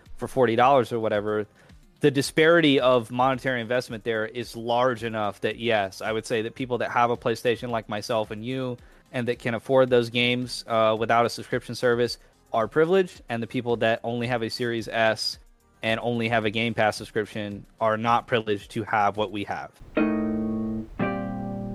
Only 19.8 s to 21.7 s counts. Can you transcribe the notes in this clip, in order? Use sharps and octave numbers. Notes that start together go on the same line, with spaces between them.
A2 A3 D#4 A#4 D#5
A#2 G3 C4 G4 D5